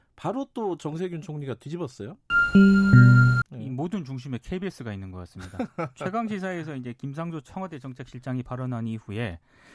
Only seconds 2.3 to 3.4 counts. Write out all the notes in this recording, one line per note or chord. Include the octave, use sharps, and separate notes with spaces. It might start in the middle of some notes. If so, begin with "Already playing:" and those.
Already playing: F6
G3
B2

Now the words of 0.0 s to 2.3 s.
바로 또 정세균 총리가 뒤집었어요.